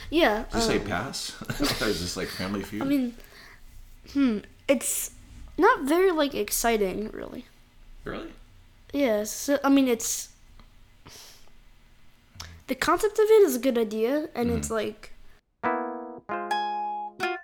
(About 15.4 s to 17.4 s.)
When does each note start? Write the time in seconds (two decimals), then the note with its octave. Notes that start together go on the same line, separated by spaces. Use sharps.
15.64 A#3 B3 E4
16.29 G#3 F4 C5
16.51 G#5
17.20 F4 F#4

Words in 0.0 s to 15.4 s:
yeah. Did you say um, pass? or is this like Family Feud? I mean, hmm, it's not very like exciting, really. really? Yeah. So I mean, it's the concept of it is a good idea, and it's like